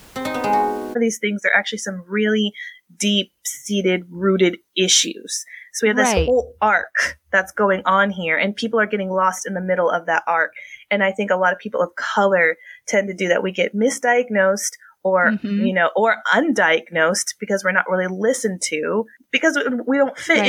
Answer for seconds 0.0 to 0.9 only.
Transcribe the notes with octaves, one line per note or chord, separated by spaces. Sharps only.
C4
D#4
B3
G#3
F#4